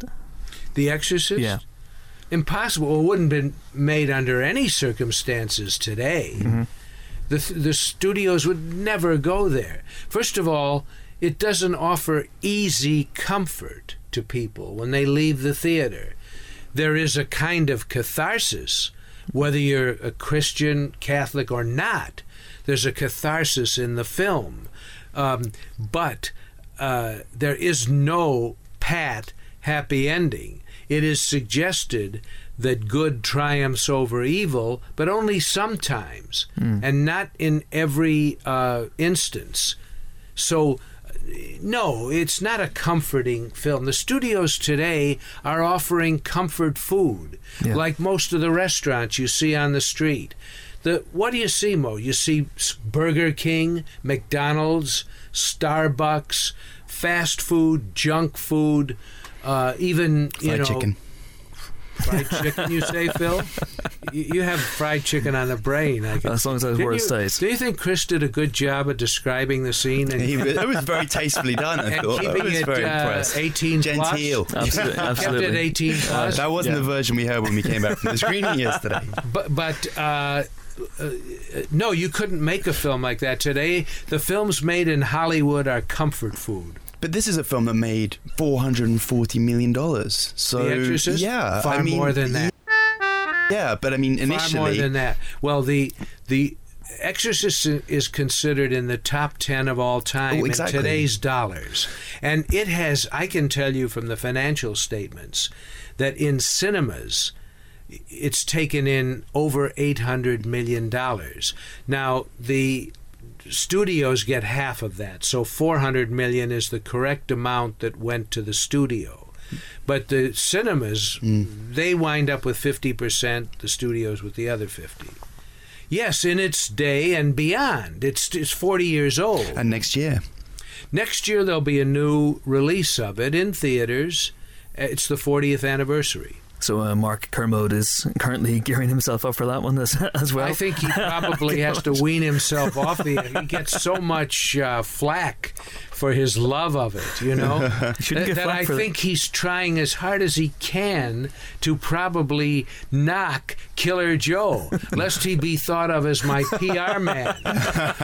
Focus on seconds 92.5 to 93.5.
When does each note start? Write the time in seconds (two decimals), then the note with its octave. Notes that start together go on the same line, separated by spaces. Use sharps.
92.69 A4
93.01 G4
93.26 D#4
93.32 F4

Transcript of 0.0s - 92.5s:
it? The Exorcist? Yeah. Impossible. It wouldn't have been made under any circumstances today. The, the studios would never go there. First of all, it doesn't offer easy comfort to people when they leave the theater. There is a kind of catharsis, whether you're a Christian, Catholic, or not. There's a catharsis in the film. Um, but uh, there is no pat, happy ending. It is suggested that good triumphs over evil, but only sometimes, and not in every uh, instance. So, no, it's not a comforting film. The studios today are offering comfort food, Yeah. like most of the restaurants you see on the street. The what do you see, Mo? You see Burger King, McDonald's, Starbucks, fast food, junk food, uh, even you Fried know, chicken. Fried chicken, you say, Phil? You you have fried chicken on the brain. I can, As long as those Didn't words you- stays. Do you think Chris did a good job of describing the scene and, He it was very tastefully done. I thought. I was it very uh, impressed. 18 Genteel. plus? Absolutely. Kept it absolutely. 18 plus. That wasn't Yeah. the version we heard when we came back from the screening yesterday. But but uh, uh, no, you couldn't make a film like that today. The films made in Hollywood are comfort food. But this is a film that made four hundred and forty million dollars. So The Exorcist? yeah, Far I mean, more than that.